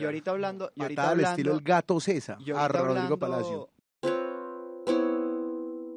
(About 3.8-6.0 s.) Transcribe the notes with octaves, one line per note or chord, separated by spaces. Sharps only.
C4 F4 B4 C#5
B3 C4 E4 C#5